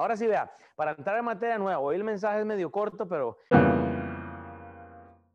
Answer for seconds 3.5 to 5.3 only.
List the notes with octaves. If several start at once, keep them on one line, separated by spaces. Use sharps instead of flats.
F2 C#3 E3 G3 A#3 B3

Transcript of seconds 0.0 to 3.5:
Ahora sí, vea, para entrar en materia nueva, hoy el mensaje es medio corto, pero